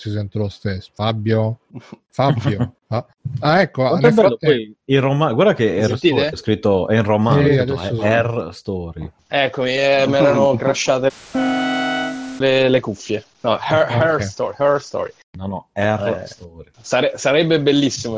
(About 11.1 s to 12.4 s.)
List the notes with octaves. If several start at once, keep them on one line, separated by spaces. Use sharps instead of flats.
D#3 C4 E5 F#5